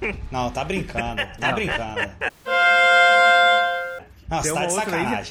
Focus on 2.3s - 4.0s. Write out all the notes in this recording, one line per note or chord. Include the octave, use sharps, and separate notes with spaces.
C5 F5